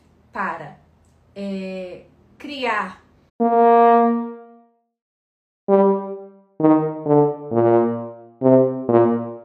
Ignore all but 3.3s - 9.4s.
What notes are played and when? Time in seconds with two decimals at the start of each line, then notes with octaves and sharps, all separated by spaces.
3.41 A#3
5.69 G3
6.61 D#3
7.06 D3
7.52 A#2
8.42 C3
8.88 A#2